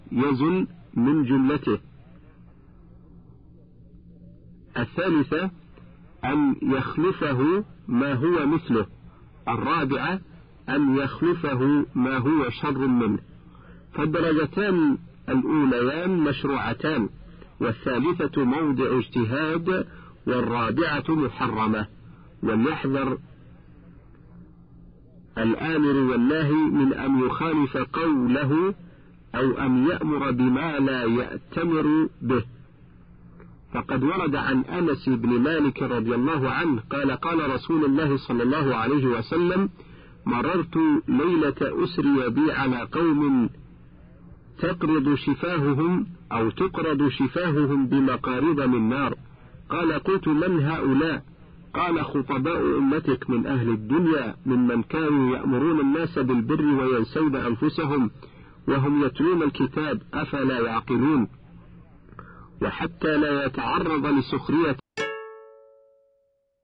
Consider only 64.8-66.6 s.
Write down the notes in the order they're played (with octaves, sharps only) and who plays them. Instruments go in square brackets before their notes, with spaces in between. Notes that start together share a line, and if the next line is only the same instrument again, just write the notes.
[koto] A4 C#5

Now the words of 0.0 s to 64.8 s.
يزل من جملته. الثالثة أن يخلفه ما هو مثله. الرابعة أن يخلفه ما هو شر منه. فالدرجتان الأوليان مشروعتان. والثالثة موضع اجتهاد والرابعة محرمة. وليحذر الآمر والناهي من أن يخالف قوله أو أن يأمر بما لا يأتمر به. فقد ورد عن أنس بن مالك رضي الله عنه قال قال رسول الله صلى الله عليه وسلم مررت ليلة أسري بي على قوم تقرض شفاههم أو تقرض شفاههم بمقارض من نار. قال قلت من هؤلاء؟ قال خطباء أمتك من أهل الدنيا ممن كانوا يأمرون الناس بالبر وينسون أنفسهم وهم يتلون الكتاب أفلا يعقلون؟ وحتى لا يتعرض لسخرية